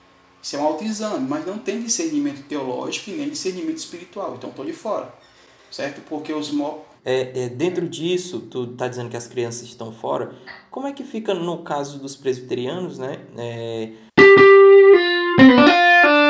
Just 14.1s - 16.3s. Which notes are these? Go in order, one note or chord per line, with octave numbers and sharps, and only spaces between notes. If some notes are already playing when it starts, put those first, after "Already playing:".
G4
G4
F4
C4
B3
D4
F4
D4